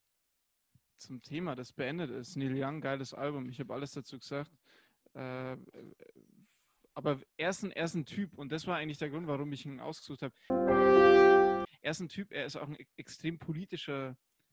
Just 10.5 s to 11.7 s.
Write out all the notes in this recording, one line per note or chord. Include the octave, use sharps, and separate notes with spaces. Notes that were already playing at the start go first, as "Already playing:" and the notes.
Already playing: G3 C4 F4
G4 C5
F4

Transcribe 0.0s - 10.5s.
zum Thema, das beendet ist. Neil Young, geiles Album. Ich habe alles dazu gesagt. Äh, aber er ist, ein, er ist ein Typ und das war eigentlich der Grund, warum ich ihn ausgesucht habe.